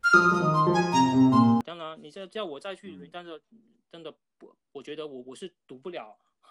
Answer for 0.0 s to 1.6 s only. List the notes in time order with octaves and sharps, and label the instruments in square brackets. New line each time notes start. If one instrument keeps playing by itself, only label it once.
[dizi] F6
[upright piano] F3 [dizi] D#6
[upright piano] F3 [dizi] D#6
[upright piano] D#3
[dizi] C6
[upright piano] F3
[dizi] G#5
[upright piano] C3 [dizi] A#5
[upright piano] C3
[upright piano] A#2 [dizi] C6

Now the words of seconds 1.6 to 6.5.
当然，你再叫我再去，但是真的不，我觉得我我是读不了。